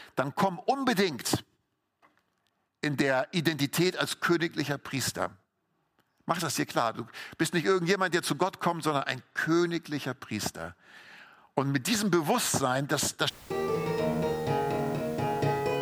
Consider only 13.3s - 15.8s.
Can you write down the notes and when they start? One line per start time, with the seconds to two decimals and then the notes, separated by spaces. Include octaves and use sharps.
13.50 D#2 G4
13.68 A4
13.74 E3
13.86 A#4
13.98 D#2
14.22 D#2 A#4
14.47 C#3
14.70 D#2
14.95 D#2
15.18 C#3
15.42 C#3
15.66 B4